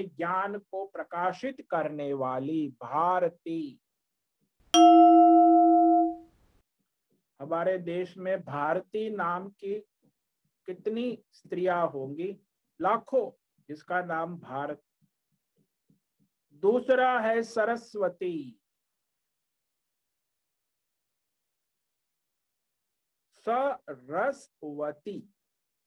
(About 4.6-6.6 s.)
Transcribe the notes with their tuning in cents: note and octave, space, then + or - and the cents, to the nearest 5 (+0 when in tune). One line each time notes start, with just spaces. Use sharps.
E4 +0 F5 +10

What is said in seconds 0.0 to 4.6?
ज्ञान को प्रकाशित करने वाली भारती।